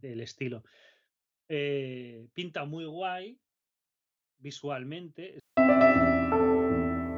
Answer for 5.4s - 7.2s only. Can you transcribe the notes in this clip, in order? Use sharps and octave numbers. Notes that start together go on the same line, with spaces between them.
C4 E5
D5
E5
E2
C4 A4
E2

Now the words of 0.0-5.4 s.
el estilo. Eh, pinta muy guay visualmente,